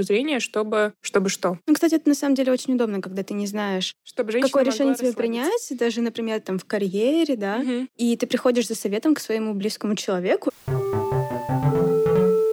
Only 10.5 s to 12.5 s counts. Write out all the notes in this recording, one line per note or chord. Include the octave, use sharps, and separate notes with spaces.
C3
B2 G4
A2 A5
C3 D5
B2 A5
C3 C4
D3
A4
E3
F#3
E3 A4
E3 A4
F#3
A4